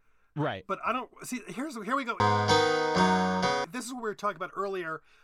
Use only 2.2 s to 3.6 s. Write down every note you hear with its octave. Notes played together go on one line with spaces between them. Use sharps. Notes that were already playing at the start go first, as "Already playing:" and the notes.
Already playing: G#2 G#3 B3 D#4
D#3 B3 D#4 B4 D#5
F#2 F#3 D#4
C#3 B3